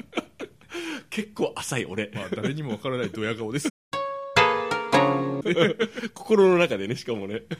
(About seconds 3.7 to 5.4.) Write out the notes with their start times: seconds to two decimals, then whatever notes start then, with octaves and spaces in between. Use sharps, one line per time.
3.93 C#5
4.36 A#3 G#4 A4 B4 A5 A#5
4.71 A#4
4.92 C#3 F3 F#3 D4 C#5 A#5